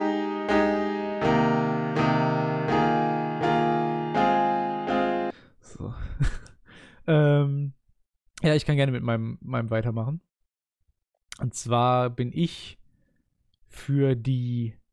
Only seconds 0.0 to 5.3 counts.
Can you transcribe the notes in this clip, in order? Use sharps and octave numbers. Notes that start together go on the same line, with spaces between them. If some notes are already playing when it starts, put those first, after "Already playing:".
Already playing: G#3 D#4 G4
G#3 D#4 G4
C3 D#3 A#3
C3 D#3 A#3
D#3 A#3 F4 G#4
D#3 A#3 F4 G#4
G#3 C4 F4 G#4
G#3 C4 F4 G#4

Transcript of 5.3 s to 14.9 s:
So. ähm, ja, ich kann gerne mit meinem, meinem weitermachen. Und zwar bin ich für die